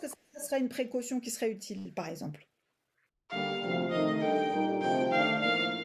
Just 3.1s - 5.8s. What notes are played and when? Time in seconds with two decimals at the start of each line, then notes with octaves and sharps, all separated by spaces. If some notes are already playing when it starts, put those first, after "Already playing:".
3.29 D3 G3 A#3 F5
3.60 D2 C3 F3 C4
3.90 C3 D#3 A3 D#4 D#5
4.20 G3 D4 A4 G5
4.50 A#2 G3 A#3 D#4
4.80 D2 C3 F3 C4 F4 G5
5.11 D#3 A3 D4 F5
5.41 A2 F3 A#3 F5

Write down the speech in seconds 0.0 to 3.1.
que ça serait une précaution qui serait utile par exemple.